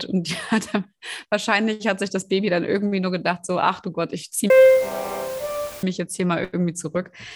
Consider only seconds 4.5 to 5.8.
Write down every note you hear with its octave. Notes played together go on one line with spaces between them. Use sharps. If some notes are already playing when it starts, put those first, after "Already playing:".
Already playing: C5
E2 C3 G3
C5
D5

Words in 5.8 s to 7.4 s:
mich jetzt hier mal irgendwie zurück.